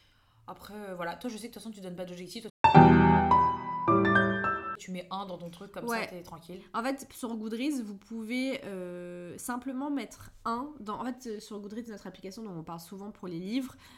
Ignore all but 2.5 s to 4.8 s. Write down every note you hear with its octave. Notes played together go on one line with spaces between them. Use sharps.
A5
E2 B2 G3 G5
B5
A2 G3 D6
A6
G6
E6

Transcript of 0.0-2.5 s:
Après euh, voilà, toi je sais que de toute façon tu donnes pas d'objectif, toi